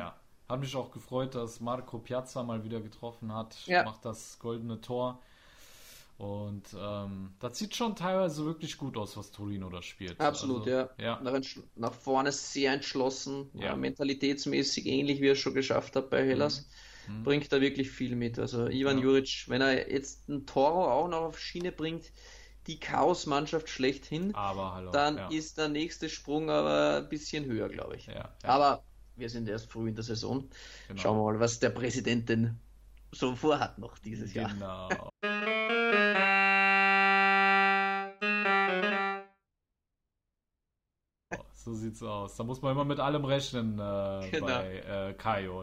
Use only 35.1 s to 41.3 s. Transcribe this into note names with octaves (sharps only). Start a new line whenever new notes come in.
G#3
G#3
A3
A#3
G#3
G3
G#3
G3
F#3
G#3
G3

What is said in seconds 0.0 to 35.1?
Ja. Hat mich auch gefreut, dass Marco Piazza mal wieder getroffen hat. Ja. Macht das goldene Tor. Und ähm, das sieht schon teilweise wirklich gut aus, was Torino da spielt. Absolut, also, ja. ja. Nach, nach, vorne sehr entschlossen, ja. mentalitätsmäßig ähnlich wie er es schon geschafft hat bei Hellas. Mhm. mhm. Bringt da wirklich viel mit. Also Ivan ja. Juric, wenn er jetzt ein Toro auch noch auf Schiene bringt, die Chaos-Mannschaft schlechthin, aber, hallo, dann ja. ist der nächste Sprung aber ein bisschen höher, glaube ich. Aber wir sind erst früh in der Saison. Genau. Schauen wir mal, was der Präsident denn so vorhat noch dieses Jahr. Genau,